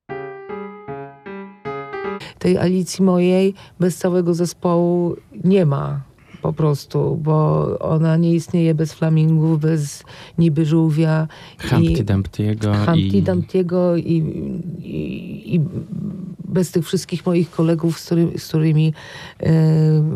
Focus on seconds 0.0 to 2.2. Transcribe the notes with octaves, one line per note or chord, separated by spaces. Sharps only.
C#3 G4
G3 G#4
C#3
G3
C#3 G#4
G4
G3 G#4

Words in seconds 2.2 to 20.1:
tej Alicji mojej bez całego zespołu nie ma. Po prostu, bo ona nie istnieje bez flamingów, bez niby żółwia. Humpty Dumpty'ego Humpty i... Dumpty'ego i, i, i bez tych wszystkich moich kolegów, z, który, z którymi e,